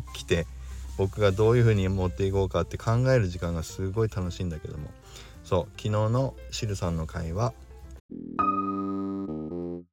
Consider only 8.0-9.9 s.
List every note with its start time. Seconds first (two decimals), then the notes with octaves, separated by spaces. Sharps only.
8.10 E1
8.39 G2 D#6
9.28 D#2
9.50 F2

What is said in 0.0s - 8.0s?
来て僕がどういう風に持っていこうかって考える時間がすごい楽しいんだけども。そう昨日のシルさんの会は